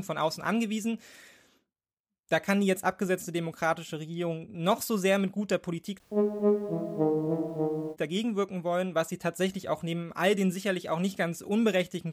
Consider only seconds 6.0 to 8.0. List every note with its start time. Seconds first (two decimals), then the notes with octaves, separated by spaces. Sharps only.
6.12 G#3
6.41 G#3
6.70 E3
6.98 D#3
7.28 E3
7.57 D#3